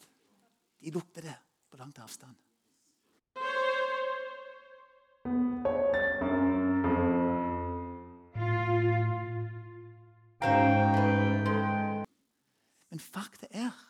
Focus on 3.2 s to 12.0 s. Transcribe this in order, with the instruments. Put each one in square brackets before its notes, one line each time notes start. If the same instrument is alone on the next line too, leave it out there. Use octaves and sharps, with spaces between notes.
[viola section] C5 C#5
[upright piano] B3
C#5
A6
F#2
F2
[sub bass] A2 [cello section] F4
[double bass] G#2 [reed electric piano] C#4 A#5 [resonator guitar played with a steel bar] F#4 C5 F5 [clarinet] G5
[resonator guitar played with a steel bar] A3 B4
[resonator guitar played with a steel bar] G#3 [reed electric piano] A4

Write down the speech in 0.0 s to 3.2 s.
De lukter det på langt avstand.